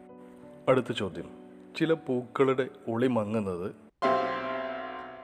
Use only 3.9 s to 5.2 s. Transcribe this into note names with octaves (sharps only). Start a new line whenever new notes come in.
B1 C4 G4 E5 F5 C6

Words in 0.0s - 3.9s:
അടുത്ത ചോദ്യം. ചില പൂക്കളുടെ ഒളി മങ്ങുന്നത്